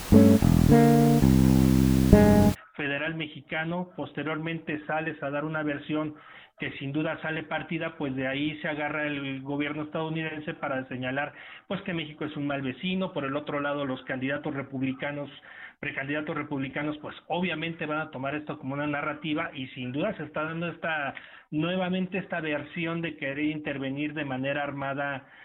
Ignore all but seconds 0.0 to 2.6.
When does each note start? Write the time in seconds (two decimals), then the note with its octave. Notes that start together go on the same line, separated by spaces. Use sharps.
0.12 G2 A3 C#4
0.42 E1
0.69 D3 A#3
1.22 C2
2.13 F1 G2 G#3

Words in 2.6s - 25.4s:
federal mexicano, posteriormente sales a dar una versión que sin duda sale partida, pues de ahí se agarra el gobierno estadounidense para señalar pues que México es un mal vecino, por el otro lado los candidatos republicanos, precandidatos republicanos, pues obviamente van a tomar esto como una narrativa y sin duda se está dando esta nuevamente esta versión de querer intervenir de manera armada